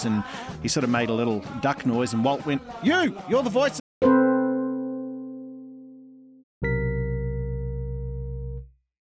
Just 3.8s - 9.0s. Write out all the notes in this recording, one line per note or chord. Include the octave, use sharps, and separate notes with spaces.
C4 A4 B4 C5
B1 C3 A#4 B6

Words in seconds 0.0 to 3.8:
And he sort of made a little duck noise, and Walt went, You, you're the voice